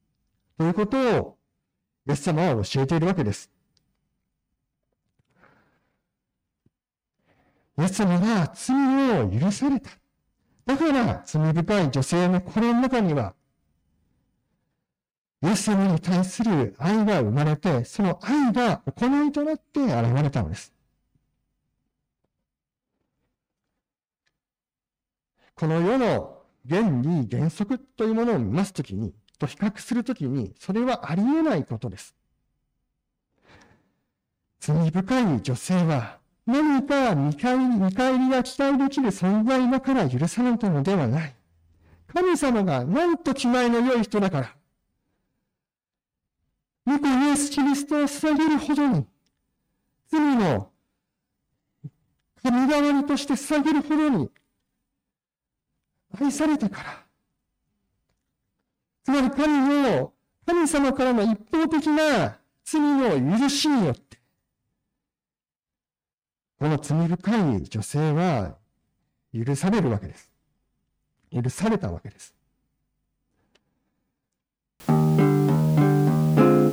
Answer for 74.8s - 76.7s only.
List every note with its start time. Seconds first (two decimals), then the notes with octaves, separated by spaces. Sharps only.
74.89 D#2
75.18 D3 G3
75.48 D#2
75.77 D3 G3
76.07 D#2
76.37 D3 G#3 C4 F4